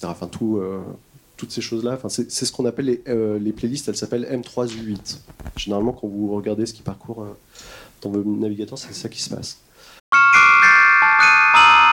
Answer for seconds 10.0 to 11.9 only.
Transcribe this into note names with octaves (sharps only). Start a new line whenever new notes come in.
C#6 F6 C#7 E7
D6 F#6 C7 D7 D#7
G6 A6 C7 C#7
A5
D#6 F#6 C#7 D#7
A#5 D#6 E6 D#7 F#7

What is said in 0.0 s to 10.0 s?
Enfin, euh, toutes ces choses-là. Enfin, c'est ce qu'on appelle les, les playlists. Elles s'appellent M3U8. Généralement, quand vous regardez ce qui parcourt dans vos navigateurs, c'est ça qui se passe.